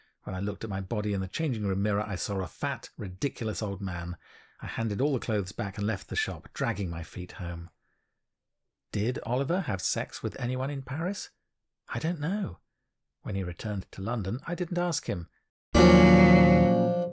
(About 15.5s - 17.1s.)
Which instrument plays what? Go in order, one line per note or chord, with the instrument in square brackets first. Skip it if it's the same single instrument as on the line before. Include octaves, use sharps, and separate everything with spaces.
[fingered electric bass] D#2 D#3 [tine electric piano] A#2 C#4 [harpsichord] F3 D4 [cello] F#3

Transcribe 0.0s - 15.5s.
When I looked at my body in the changing room mirror, I saw a fat, ridiculous old man. I handed all the clothes back and left the shop, dragging my feet home. Did Oliver have sex with anyone in Paris? I don't know. When he returned to London, I didn't ask him,